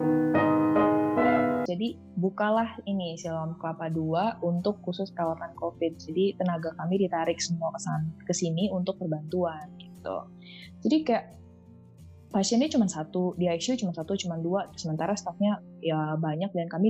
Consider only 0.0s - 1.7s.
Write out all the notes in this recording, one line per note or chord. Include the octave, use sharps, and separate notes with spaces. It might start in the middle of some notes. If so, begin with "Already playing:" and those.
Already playing: D#3 B3
G#2 D#5
G#3 D#5
B3 E5
F5
E5